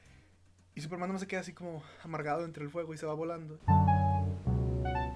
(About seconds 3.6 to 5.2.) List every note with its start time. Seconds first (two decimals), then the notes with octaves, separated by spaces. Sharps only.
3.67 F#2 D3 F#3 A5
3.87 G#5
4.45 C#2 B2 F#3
4.85 F#5
4.95 A5